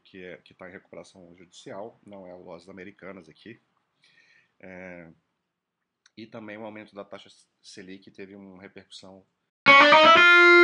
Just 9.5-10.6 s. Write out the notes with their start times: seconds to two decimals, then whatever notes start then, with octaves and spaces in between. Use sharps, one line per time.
9.68 C#4
9.80 D4
9.92 D#4
10.05 E4
10.17 F4